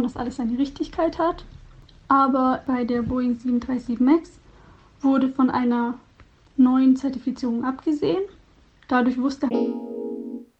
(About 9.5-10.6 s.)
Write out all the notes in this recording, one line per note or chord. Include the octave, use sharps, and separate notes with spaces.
A#3 B3 C#4 E4 G#4 A#4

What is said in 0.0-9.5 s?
dass alles seine Richtigkeit hat. Aber bei der Boeing 737 MAX wurde von einer neuen Zertifizierung abgesehen. Dadurch wusste